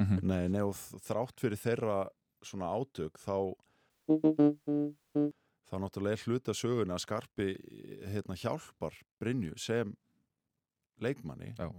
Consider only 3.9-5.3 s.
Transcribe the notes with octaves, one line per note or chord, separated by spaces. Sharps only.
D#3
D#3
D3
D3
D3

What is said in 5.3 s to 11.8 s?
þá náttúrulega er hluta söguna að skarpi hérna, hjálpar Brynju sem leikmanni. Já.